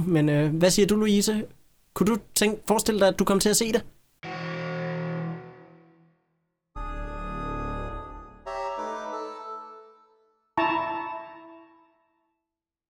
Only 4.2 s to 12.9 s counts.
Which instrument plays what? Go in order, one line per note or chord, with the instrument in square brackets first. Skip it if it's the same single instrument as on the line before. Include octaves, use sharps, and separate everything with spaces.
[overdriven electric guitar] E3 F#4
[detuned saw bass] D1 [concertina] D4 G#4 D#6
[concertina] G4 C#5 E5 A#5
A3 D#4 B4 D6
A4
[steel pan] E4 A5 A#5 C#6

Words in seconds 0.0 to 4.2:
Men øh, hvad siger du, Louise? Kunne du tænke, forestille dig, at du kommer til at se det?